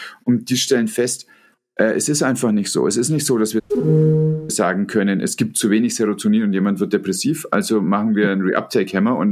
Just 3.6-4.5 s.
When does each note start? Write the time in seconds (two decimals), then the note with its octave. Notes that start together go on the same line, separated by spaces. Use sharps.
3.70 G#4
3.76 B3
3.82 D#3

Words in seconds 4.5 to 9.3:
sagen können, es gibt zu wenig Serotonin und jemand wird depressiv, also machen wir einen Reuptake-Hammer und